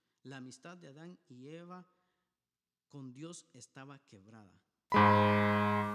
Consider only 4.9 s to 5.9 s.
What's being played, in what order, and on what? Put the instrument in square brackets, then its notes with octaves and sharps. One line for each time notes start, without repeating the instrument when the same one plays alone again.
[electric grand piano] G#2 G#3 B5